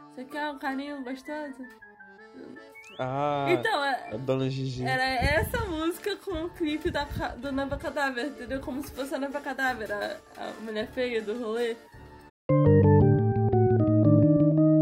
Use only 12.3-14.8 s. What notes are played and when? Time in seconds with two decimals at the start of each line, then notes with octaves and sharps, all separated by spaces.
12.49 D3 C5
12.66 G2 A#4
12.83 D3 A4
13.01 A2 G4
13.19 A2
13.36 A2
13.53 A2 F#4
13.70 A2
13.80 D#4
13.87 A2
14.05 D#3 D4
14.23 D#3
14.40 D#3
14.57 D#4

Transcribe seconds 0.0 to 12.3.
Você quer um carinho gostoso? Ah, Então, é, a dona Gigi. era essa música com o clipe da, do Nova Cadáver, entendeu? Como se fosse a Nova Cadáver, a, a mulher feia do rolê.